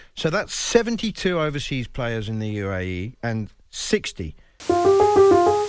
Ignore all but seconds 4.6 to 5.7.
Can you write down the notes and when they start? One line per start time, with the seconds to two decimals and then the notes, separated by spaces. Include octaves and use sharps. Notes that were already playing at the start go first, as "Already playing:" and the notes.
4.69 F4
4.85 G4
5.00 G#4
5.16 G4
5.31 F4
5.46 G#4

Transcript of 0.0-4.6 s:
So that's 72 overseas players in the UAE and 60